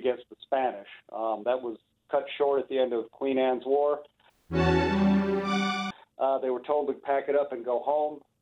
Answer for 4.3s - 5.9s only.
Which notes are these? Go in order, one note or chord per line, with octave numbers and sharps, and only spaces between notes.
E2 C#4 F#4 A5
G3
F#5 D6